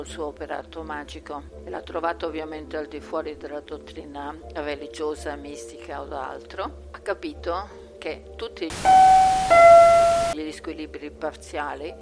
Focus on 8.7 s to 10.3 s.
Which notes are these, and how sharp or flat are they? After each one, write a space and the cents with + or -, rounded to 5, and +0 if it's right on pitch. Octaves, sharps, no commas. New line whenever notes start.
F#5 +35
E5 +45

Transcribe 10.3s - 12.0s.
gli squilibri parziali